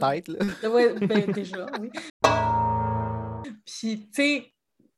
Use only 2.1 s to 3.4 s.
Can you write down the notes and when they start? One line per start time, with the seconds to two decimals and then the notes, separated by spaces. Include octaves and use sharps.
2.24 E2 A2 D4 E4 A#4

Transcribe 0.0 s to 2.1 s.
tête, là. Ouais, ben, déjà, oui.